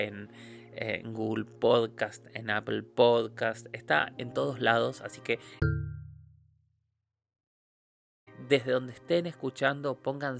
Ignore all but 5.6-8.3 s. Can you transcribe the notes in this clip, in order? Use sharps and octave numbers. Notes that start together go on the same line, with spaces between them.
E2 A2 D3 F6 G6